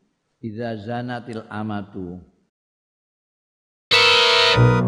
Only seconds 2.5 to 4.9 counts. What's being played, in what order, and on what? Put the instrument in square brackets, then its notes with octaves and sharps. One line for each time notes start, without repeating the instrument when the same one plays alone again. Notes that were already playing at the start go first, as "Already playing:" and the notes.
[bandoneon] A#4 B4 D#6 [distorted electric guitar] C#5 E5
[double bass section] B1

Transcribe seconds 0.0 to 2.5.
idza zanatil amatu